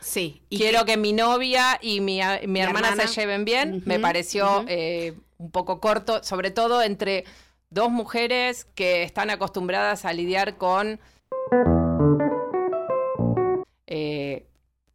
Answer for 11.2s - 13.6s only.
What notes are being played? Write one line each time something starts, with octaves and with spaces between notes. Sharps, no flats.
C5
B3
E2
D3
D4
B4
F#4
E5
C5
A#1
F#4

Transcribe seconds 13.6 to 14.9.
eh,